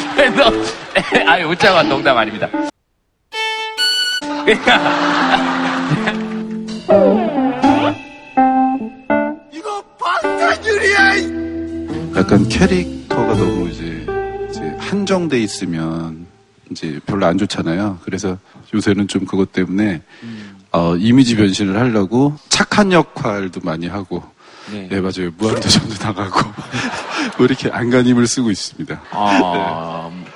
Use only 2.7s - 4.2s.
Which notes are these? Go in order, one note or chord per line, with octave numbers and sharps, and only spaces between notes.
A4
F#6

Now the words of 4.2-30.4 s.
그러니까 방탄유리야! 약간 캐릭터가 너무 이제, 이제 한정돼 있으면 이제 별로 안 좋잖아요. 그래서 요새는 좀 그것 때문에 어, 이미지 변신을 하려고 착한 역할도 많이 하고 네. 네, 맞아요. 무한도전도 나가고 뭐 이렇게 안간힘을 쓰고 있습니다. 아,